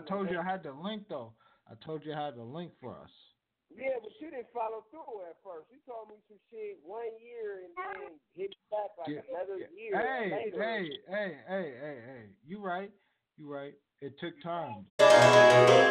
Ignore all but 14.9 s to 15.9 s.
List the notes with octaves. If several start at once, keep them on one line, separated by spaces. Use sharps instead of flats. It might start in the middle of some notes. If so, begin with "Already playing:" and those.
G#3 D4 E4
D#4 F4
B2
E4 F#4
G#3
B2
G#3 A#3 C4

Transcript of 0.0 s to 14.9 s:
told you I had the link though. I told you I had the link for us. Yeah, but you didn't follow through at first. You told me some shit one year and then hit back like Yeah, another yeah. year Hey, later. hey, hey, hey, hey, hey. You right. You right. It took time,